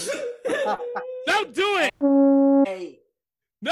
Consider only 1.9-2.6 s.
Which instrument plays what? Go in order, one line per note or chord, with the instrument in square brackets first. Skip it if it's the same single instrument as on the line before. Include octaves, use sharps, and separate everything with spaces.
[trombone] C#4